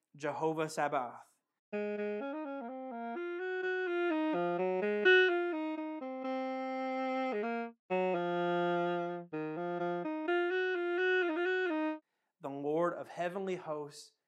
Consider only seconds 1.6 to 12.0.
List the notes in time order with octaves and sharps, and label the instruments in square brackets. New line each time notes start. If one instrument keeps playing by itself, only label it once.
[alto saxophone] G#3
G#3
C#4
D#4
C#4
A#3
C4
A#3
F4
F#4
F#4
F4
D#4
F3
F#3
G#3
F#4
F4
D#4
D#4
C4
C4
G#3
A#3
F#3
F3
D#3
F3
F3
D#4
F4
F#4
F4
F#4
F4
D#4
F4
F#4
F4
D#4